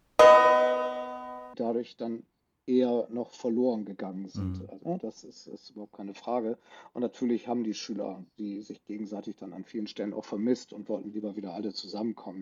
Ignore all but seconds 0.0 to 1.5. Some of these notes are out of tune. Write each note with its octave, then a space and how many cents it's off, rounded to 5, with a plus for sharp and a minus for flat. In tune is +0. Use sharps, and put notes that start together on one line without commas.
B3 +25 D#5 +0